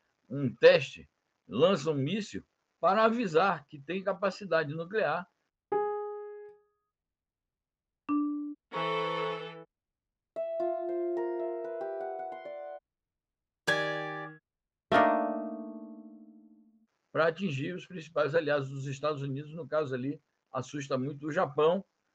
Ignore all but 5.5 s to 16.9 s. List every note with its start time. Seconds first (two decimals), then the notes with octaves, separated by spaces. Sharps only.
5.72 G#4
8.09 D4
8.73 E3 A4 C5 A#5 C#6
10.36 E5
10.60 F4
10.89 C5
11.17 A#4
11.39 E5
11.64 B4
11.81 G4
12.00 F#5
12.19 F#5
12.32 C6
12.45 D5
13.67 D#3 G4 D5 G#5 G#6
14.92 A3 A#3 D4 D#4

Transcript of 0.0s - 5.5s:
um teste, lança um míssil para avisar que tem capacidade nuclear